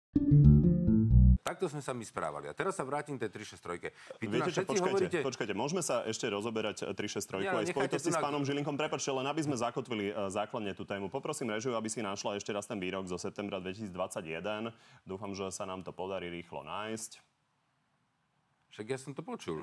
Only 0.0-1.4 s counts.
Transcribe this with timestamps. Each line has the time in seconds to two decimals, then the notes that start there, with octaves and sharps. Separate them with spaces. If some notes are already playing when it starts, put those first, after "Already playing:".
0.16 D4
0.31 D3
0.44 D2
0.64 F3
0.87 A2
1.10 B1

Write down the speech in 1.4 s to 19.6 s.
A takto sme sa my správali. A teraz sa vrátim tej 363. Vy Viete čo, počkajte, hovoríte... počkajte, môžeme sa ešte rozoberať 363 ja, aj spojitosti s pánom Žilinkom. Prepačte, len aby sme zakotvili uh, základne tú tému. Poprosím režiu, aby si našla ešte raz ten výrok zo septembra 2021. Dúfam, že sa nám to podarí rýchlo nájsť. Však ja som to počul.